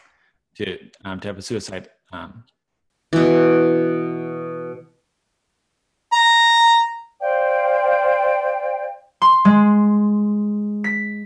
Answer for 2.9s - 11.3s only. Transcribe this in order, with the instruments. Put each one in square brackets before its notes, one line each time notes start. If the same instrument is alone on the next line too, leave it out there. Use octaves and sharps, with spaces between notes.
[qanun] B2 E3
[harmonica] A#5
[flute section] C5 D5 F5 G5
[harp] C6
G#3
B6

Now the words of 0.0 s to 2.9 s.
to um, to have a suicide um,